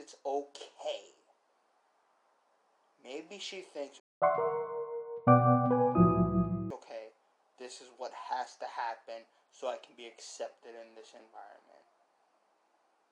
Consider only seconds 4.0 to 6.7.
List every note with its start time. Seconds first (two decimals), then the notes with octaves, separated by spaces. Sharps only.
4.22 D5 E5 F#5 C6 C#6
4.38 A#4
5.27 B2 B3 D5 F#5 G5 D6
5.71 B4 G#5
5.95 C2 A2 F3 F#3 E4 D#6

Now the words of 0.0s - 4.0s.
it's okay. Maybe she thinks,